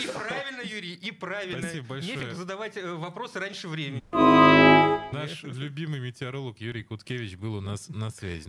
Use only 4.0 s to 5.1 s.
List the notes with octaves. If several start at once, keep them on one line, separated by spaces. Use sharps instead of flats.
G#1 E4 C6 D#6
G#4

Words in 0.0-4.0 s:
И правильно, Юрий, и правильно. Спасибо большое. Нефиг задавать э, вопросы раньше времени.